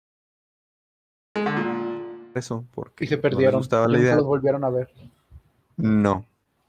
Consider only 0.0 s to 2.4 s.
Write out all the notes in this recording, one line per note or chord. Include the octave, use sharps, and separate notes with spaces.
G#3
D3
A#2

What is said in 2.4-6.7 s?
eso porque Y se no les perdieron. gustaba y la idea. los volvieron a ver. No.